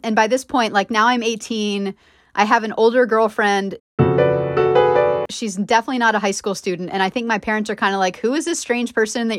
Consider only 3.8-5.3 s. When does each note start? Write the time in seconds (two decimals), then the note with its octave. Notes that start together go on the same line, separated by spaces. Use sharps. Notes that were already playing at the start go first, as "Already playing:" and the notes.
3.99 F2 C#3 F3 F#4 A4
4.18 B4 D5
4.57 F#4 A4
4.75 G#4 B4
4.95 B4 D5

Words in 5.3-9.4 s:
She's definitely not a high school student. And I think my parents are kind of like, who is this strange person that